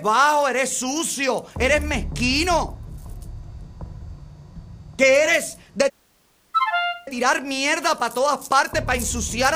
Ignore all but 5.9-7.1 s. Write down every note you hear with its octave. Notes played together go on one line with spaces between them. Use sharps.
E6
C6
A5
F5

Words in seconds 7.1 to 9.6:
tirar mierda para todas partes, para ensuciar